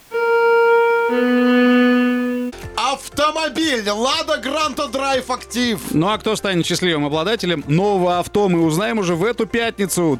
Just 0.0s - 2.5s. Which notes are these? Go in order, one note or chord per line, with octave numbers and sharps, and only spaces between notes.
A#4
B3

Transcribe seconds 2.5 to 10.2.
Автомобиль Лада Гранта Драйв Актив. Ну а кто станет счастливым обладателем нового авто, мы узнаем уже в эту пятницу.